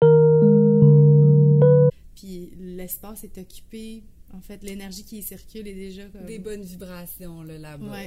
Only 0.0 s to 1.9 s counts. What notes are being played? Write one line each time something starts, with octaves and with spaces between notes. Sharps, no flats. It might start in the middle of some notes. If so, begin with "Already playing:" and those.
D#3 A#4
G#3
D3
F#3
D3 B4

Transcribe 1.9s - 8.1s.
Puis l'espace est occupé. En fait, l'énergie qui y circule est déjà comme... Des bonnes vibrations, là, là-bas.